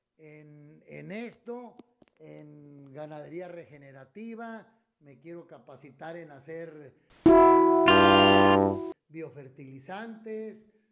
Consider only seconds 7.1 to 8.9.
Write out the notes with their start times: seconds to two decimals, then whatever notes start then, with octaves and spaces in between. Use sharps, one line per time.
7.26 E4 F#4
7.88 G2 F4 G4